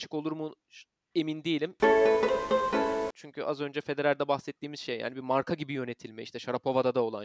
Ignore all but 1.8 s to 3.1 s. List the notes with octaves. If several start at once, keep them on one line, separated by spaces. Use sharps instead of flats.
C#4 E4 A4 C#5
B4
B4
C5
C5
C#4 E4 A4 B4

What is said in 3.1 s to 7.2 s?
Çünkü az önce Federer'de bahsettiğimiz şey yani bir marka gibi yönetilme işte Sharapova'da da olan